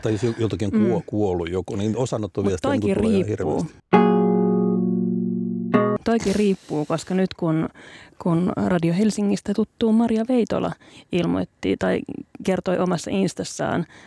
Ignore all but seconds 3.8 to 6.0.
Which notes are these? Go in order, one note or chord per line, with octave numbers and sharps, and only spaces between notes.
A#2 F#3 G#4
B2 G#3